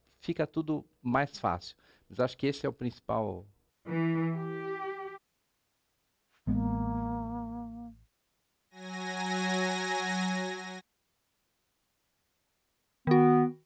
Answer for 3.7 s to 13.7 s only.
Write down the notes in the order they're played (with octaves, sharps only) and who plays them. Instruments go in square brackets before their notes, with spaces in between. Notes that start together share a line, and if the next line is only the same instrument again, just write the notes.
[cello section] E3
G4
[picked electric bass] A1 G#3 B3 [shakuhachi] A#3
[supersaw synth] F#3 G#5 A#6
[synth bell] D#3 F#4 [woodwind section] B3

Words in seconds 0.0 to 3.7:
fica tudo mais fácil. Mas acho que esse é o principal,